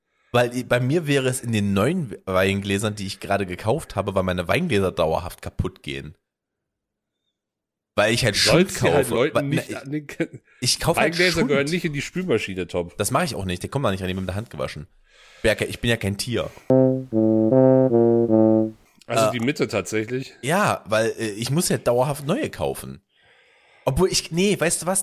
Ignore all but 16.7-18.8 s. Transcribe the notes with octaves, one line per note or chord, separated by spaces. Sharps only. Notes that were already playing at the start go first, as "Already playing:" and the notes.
Already playing: C3
A2
C3
A#2
A2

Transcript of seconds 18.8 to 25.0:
Also Äh, die Mitte tatsächlich. Ja, weil äh, ich muss ja dauerhaft neue kaufen. Obwohl ich, nee, weißt du was?